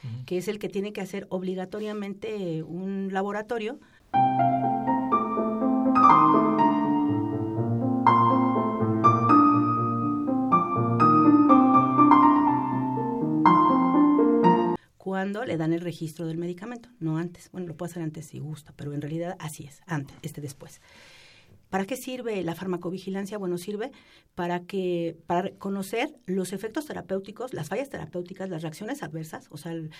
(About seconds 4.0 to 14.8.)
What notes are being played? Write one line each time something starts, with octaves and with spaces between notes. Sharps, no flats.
C3 G5
C3 F5
A3 G5
C4 A#5
A3 D6
A3
C4
C4
D#6
D6
D#3 C6
A3
D3 A#5
D3
A2
A2
A#2
C4
A#2 C6
C4
A3
A2
A#2 D6
D4 D#6
A#2
A#2
D3
C4
F3 D6
A#2
D#3 D#6
D4
C4 D6
C3 D6
D4 D6
C6
D4 A#5
A#5
C3 A5
C3
A#3
D#3
F3 C6
C4
D4
A#3
F3 A#5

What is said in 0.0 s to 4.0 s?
que es el que tiene que hacer obligatoriamente un laboratorio